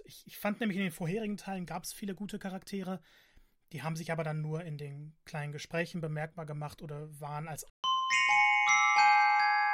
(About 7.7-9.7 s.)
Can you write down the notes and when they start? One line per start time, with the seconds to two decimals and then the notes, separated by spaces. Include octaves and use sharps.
7.84 C6
8.10 A#6 C7 C#7 D#7 F7 F#7
8.29 G#5 C#7 D#7
8.67 D6 E6 C7
8.96 G#5 A5 G6 D#7
9.40 G#6